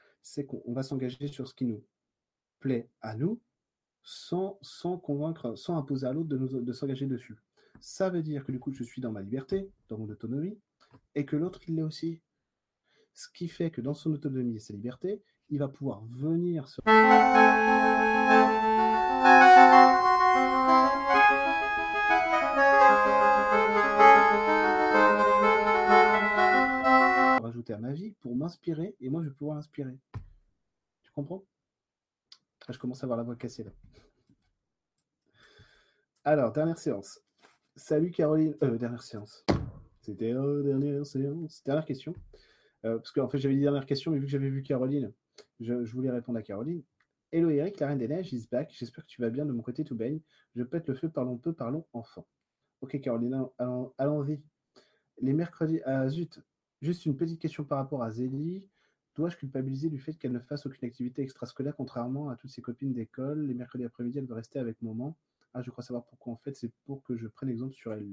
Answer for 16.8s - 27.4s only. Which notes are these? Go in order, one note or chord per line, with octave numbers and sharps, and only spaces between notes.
A3 E5
C4
F#5
C4
A3 G#5
A3
C4
A3
A3
C4
A3 A5
A3
A3
F#4
F#4
C4
F#4 G#5
F#4 F#5
C4 A5
F#4 C6
F#4
F#4
F#4
C4
C4
E4 C6
C#4
C#4
F#5
G#4 G#5
C#4
E4
G#4
E4
G#4
E4 F#5
E4
D#5
C#4
C#4 C#5
G#4
C5
G#3
C#4
G#4
G#3
G#3 A4
G#3
G#4
C#4
G#4 A4
G#3
G#3
D#4
F#4
D#4
G#3 C5
G#3
C5
G#3
G#3 A4
G#3
A4
F#4
G#3 A4
G#3
E5
G#3
F#4 E5
C4
C4
C4 E5
F#4
C4